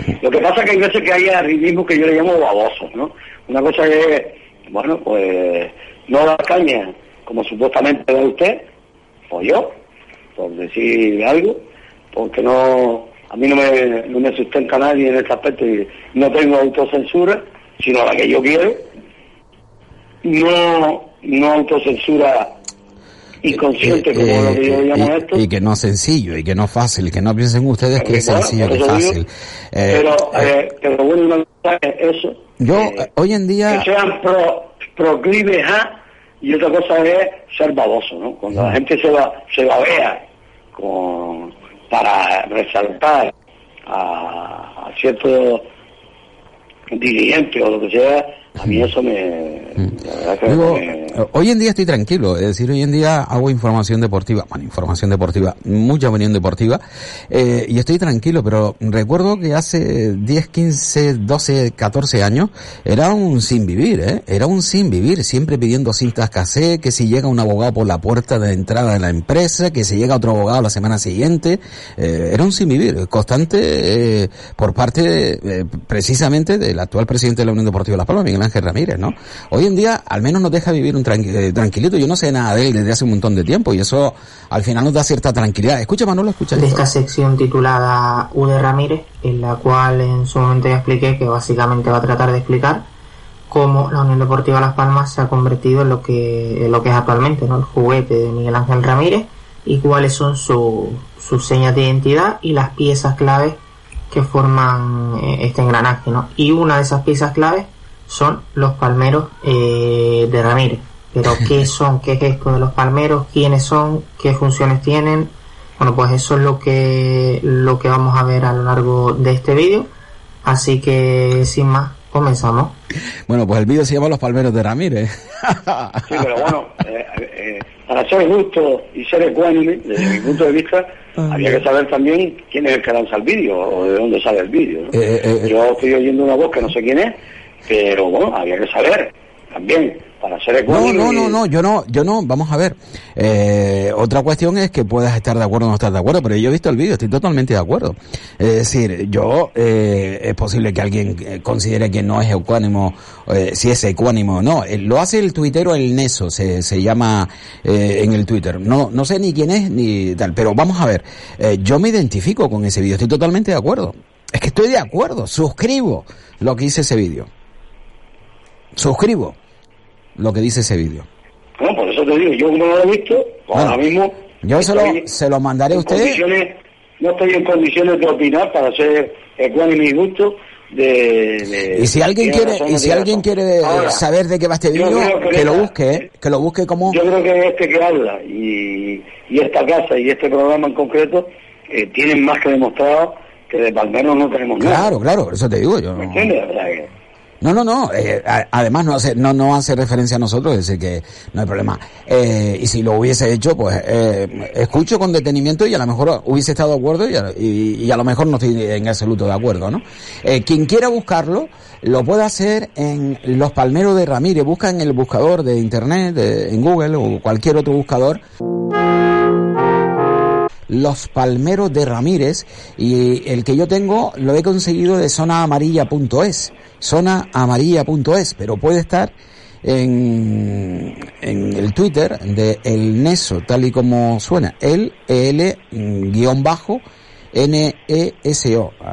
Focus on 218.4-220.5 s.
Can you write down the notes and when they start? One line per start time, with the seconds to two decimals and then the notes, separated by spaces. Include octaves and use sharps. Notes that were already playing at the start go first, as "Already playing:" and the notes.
Already playing: A#2 F3
218.71 A#2 F3 F4 G#4
219.13 A#2 F3
219.55 C3 F3 G4 A#4
219.96 C3 D#3 F4 G#4